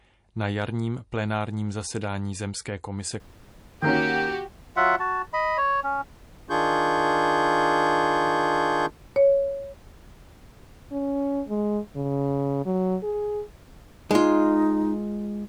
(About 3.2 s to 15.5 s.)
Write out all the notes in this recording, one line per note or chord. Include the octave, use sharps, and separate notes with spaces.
D#3 A#3 C#4 F#4 G4 G5
F#3 F4 E5 F#5
F#4 A5
D#5 B5
C#5
C#4
D#3 D4 F4 G#4 C#6 G6
C#5
C#4
G#3
C#3
F#3
G#4
G#3 D#4 F4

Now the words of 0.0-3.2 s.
Na jarním plenárním zasedání Zemské komise